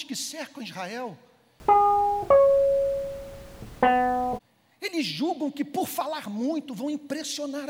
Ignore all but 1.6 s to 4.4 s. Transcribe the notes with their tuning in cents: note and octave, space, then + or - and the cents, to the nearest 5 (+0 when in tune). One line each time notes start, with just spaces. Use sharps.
G#4 -30
C#5 -5
B3 +20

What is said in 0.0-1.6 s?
que cercam Israel.